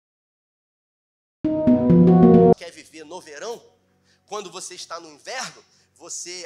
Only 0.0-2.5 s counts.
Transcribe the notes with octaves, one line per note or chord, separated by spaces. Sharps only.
D#4
B3
F3
F#4
A#3
A#3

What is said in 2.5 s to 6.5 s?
quer viver no verão, quando você está no inverno, você,